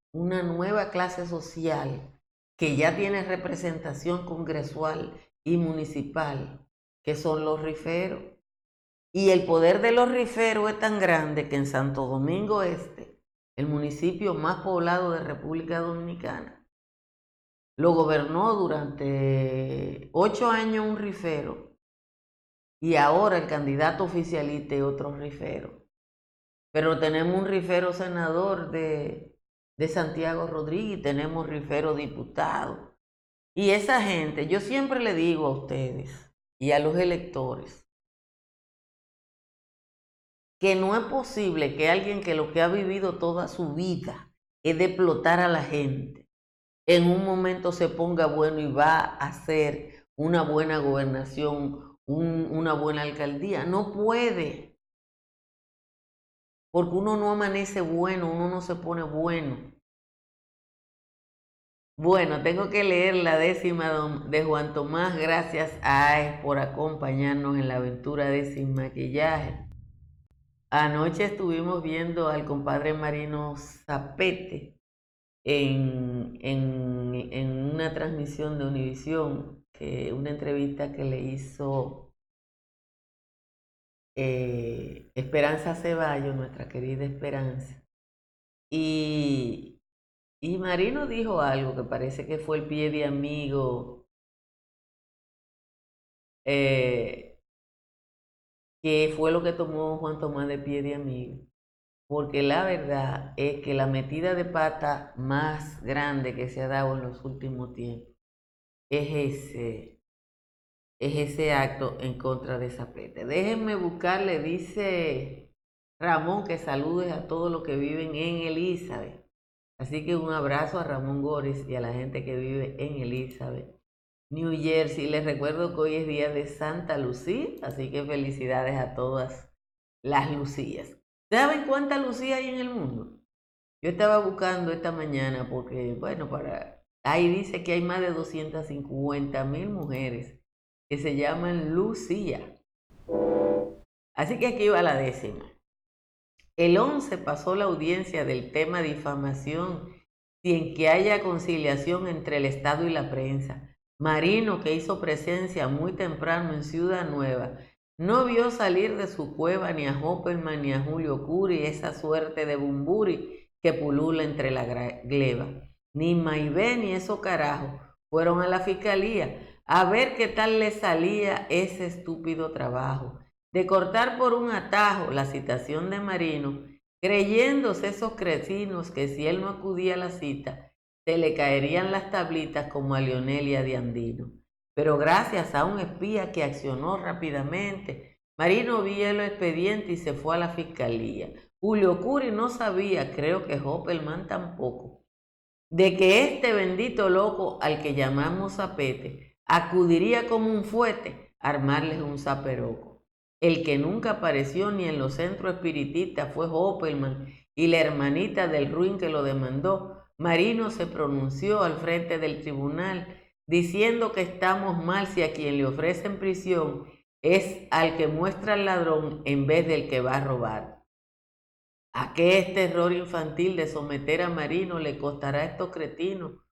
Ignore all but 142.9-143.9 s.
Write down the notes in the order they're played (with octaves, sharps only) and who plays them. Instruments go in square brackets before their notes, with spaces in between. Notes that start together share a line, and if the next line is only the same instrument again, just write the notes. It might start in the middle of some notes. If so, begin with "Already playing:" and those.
[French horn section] D2 G#2 E4 G4 B4 D5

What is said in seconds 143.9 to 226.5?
Así que aquí va la décima. El 11 pasó la audiencia del tema difamación sin que haya conciliación entre el Estado y la prensa. Marino, que hizo presencia muy temprano en Ciudad Nueva, no vio salir de su cueva ni a Hopperman ni a Julio Curi, esa suerte de bumburi que pulula entre la gleba. Ni Maibé ni esos carajos fueron a la fiscalía a ver qué tal le salía ese estúpido trabajo de cortar por un atajo la citación de Marino creyéndose esos crecinos que si él no acudía a la cita, se le caerían las tablitas como a Leonelia de Andino. Pero gracias a un espía que accionó rápidamente, Marino vio el expediente y se fue a la fiscalía. Julio Curi no sabía, creo que Hoppelman tampoco, de que este bendito loco al que llamamos zapete acudiría como un fuete a armarles un zaperoco. El que nunca apareció ni en los centros espiritistas fue Hoppelman y la hermanita del ruin que lo demandó. Marino se pronunció al frente del tribunal diciendo que estamos mal si a quien le ofrecen prisión es al que muestra el ladrón en vez del que va a robar. ¿A qué este error infantil de someter a Marino le costará a estos cretinos